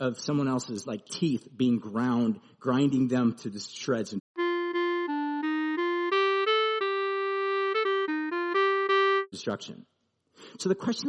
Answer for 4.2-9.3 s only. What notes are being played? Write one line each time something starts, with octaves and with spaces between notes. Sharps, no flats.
F4
F4
D4
D#4
F4
G4
A4
G4
A4
G4
D#4
F4
G4
G4